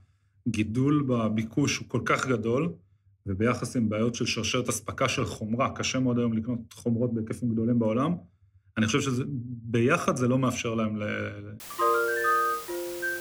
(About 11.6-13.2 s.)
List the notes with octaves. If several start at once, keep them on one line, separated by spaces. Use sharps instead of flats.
D6
F4 A#4 D5 C6 D#6
D6 F6
G6
A6
D#6 G6
F4 C5
G6